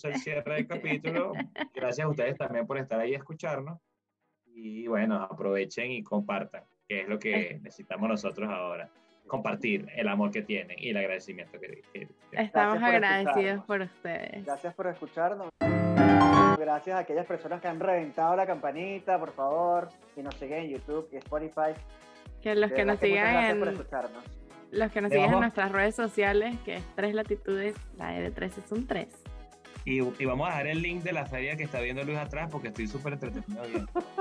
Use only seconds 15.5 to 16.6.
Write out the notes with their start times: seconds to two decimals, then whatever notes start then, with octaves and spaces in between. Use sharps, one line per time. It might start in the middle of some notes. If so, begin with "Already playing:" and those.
15.61 G#2 F3 E5
15.97 G2 E3 G3 F5
16.09 G5
16.21 C6
16.33 E3 G3 C#6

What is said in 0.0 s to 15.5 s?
el cierre del capítulo, gracias a ustedes también por estar ahí a escucharnos. Y bueno, aprovechen y compartan, que es lo que necesitamos nosotros ahora. Compartir el amor que tienen y el agradecimiento que, tienen. Estamos agradecidos por ustedes. Gracias por escucharnos,